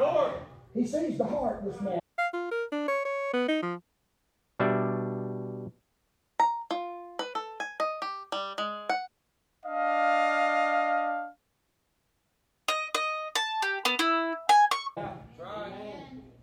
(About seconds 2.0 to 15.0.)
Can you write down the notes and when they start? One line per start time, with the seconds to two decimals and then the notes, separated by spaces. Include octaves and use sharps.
2.18 F5
2.33 F4
2.51 A#4
2.72 D4
2.88 C#5
3.05 C#5
3.34 B3
3.48 D#4
3.62 F3
4.59 B2 G3 D4 D5 E5
6.40 A#5
6.71 F4
7.19 B4
7.35 A4
7.60 G#5
7.80 D#5
8.02 G4
8.32 G3
8.58 G#3
8.89 F#5
9.66 D4 D#5 F5
12.68 D#5
12.95 D#5
13.35 A5
13.62 G4
13.85 B3
13.99 E4
14.49 G#5
14.71 C#6